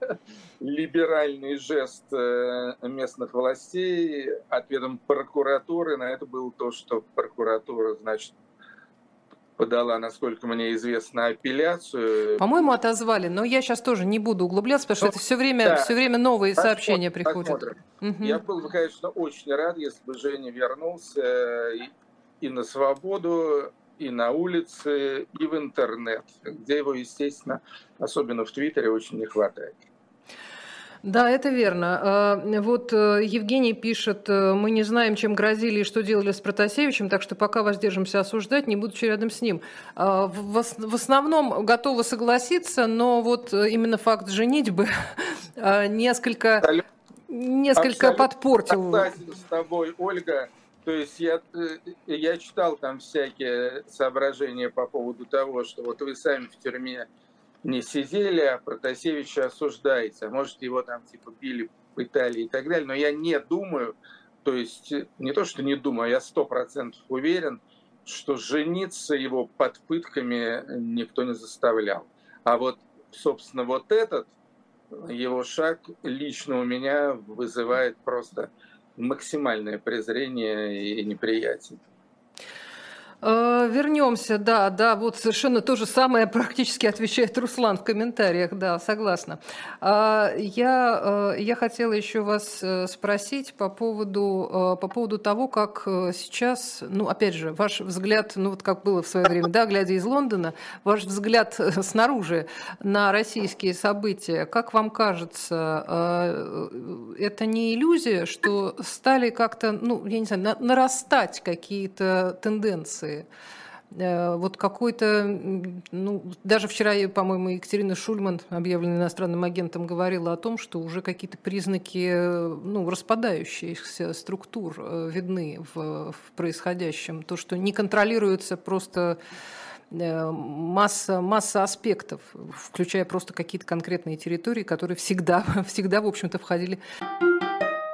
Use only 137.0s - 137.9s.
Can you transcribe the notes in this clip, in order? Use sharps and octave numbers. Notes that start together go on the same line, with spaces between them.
G4
F4
G4
D#5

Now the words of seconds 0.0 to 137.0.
либеральный жест э, местных властей, ответом прокуратуры на это было то, что прокуратура, значит, подала, насколько мне известно, апелляцию. По-моему, отозвали, но я сейчас тоже не буду углубляться, потому что ну, это все время, да. все время новые посмотрим, сообщения приходят. Угу. Я был бы, конечно, очень рад, если бы Женя вернулся и на свободу, и на улице, и в интернет, где его, естественно, особенно в Твиттере, очень не хватает. Да, это верно. А, вот э, Евгений пишет, э, мы не знаем, чем грозили и что делали с Протасевичем, так что пока воздержимся осуждать, не будучи рядом с ним. А, в основном готовы согласиться, но вот э, именно факт женитьбы несколько, несколько подпортил. Согласен с тобой, Ольга. То есть я, э, я читал там всякие соображения по поводу того, что вот вы сами в тюрьме не сидели, а Протасевича осуждаете, а может его там типа били, пытали и так далее. Но я не думаю, то есть не то, что не думаю, я сто процентов уверен, что жениться его под пытками никто не заставлял. А вот, собственно, вот этот его шаг лично у меня вызывает просто максимальное презрение и неприятие. Э, вернемся, да, да, вот совершенно то же самое практически отвечает Руслан в комментариях, да, согласна. А, я, э, я хотела еще вас э, спросить по поводу, по поводу того, как сейчас, ну, опять же, ваш взгляд, ну, вот как было в свое время, да, глядя из Лондона, ваш взгляд снаружи на российские события, как вам кажется, это не иллюзия, что стали как-то, ну, я не знаю, нарастать какие-то тенденции Федерации. Э, вот какой-то, ну, даже вчера, по-моему, Екатерина Шульман, объявленная иностранным агентом, говорила о том, что уже какие-то признаки ну, распадающихся структур э, видны в, в происходящем. То, что не контролируется просто э, масса, масса аспектов, включая просто какие-то конкретные территории, которые всегда, всегда в общем-то, входили